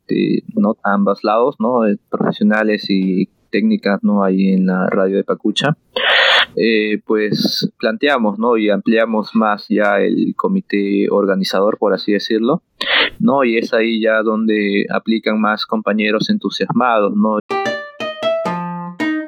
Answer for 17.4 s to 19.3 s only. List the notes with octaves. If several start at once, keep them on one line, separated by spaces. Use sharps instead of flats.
G4
D5
D#5
E5
F3
D#4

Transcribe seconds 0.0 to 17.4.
de no ambos lados, no, profesionales y técnicas no hay en la radio de Pacucha, eh, pues planteamos ¿no? y ampliamos más ya el comité organizador, por así decirlo, ¿no? y es ahí ya donde aplican más compañeros entusiasmados ¿no?